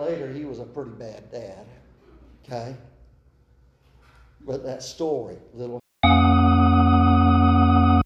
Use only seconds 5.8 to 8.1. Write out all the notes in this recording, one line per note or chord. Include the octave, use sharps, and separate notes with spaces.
F2 A#3 C#4 F#5 D#6